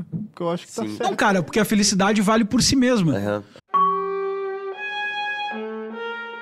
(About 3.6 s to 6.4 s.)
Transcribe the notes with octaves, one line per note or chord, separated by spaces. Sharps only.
G4 C#6
G#5
A3
A#4